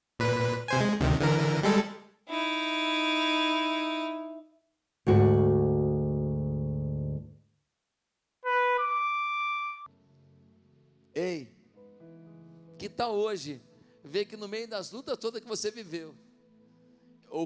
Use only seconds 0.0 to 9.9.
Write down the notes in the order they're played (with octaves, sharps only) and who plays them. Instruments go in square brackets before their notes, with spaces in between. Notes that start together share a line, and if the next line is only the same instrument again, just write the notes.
[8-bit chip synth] A#2 B4
C3 C5 G#5
G#3
D2 C3 D#3
D3 E3 A#4
G3 G#3 A4
[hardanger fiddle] D#4 E4
[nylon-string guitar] D2 G#2 F#4
[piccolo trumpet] B4
D6